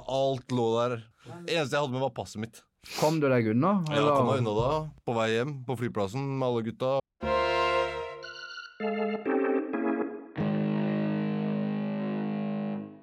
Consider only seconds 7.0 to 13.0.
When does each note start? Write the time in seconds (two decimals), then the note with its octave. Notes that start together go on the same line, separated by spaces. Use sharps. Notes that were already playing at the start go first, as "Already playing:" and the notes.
7.23 D2 F4 A#4 C5 E5
8.23 F6 F#6
8.80 G#3 A4 F5
9.26 C4 C#4 D#4 G4 A4
9.73 A#3 C#4 E4 G#4
10.38 G#2 D#3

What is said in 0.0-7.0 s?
Alt lå der. Eneste jeg hadde med, var passet mitt. Kom du deg unna? Eller? Ja, kom meg unna da. På vei hjem på flyplassen med alle gutta.